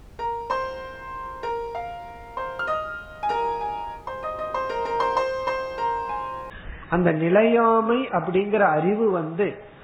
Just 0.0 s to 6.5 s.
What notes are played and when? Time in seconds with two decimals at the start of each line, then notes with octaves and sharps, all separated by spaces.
0.19 A#4 A#5
0.50 C5 C6
1.43 A#4 A#5
1.75 F5
2.37 C5 C6
2.59 F6
2.67 D#5 D#6
3.23 G#5
3.29 A#4 A#5
3.61 G#5
4.07 C5 C6
4.23 D#5 D#6
4.39 D#5 D#6
4.54 C5 C6
4.69 A#4 A#5
4.85 A#4 A#5
5.00 C5 C6
5.17 C5 C6
5.47 C5 C6
5.78 A#4 A#5
6.09 G#5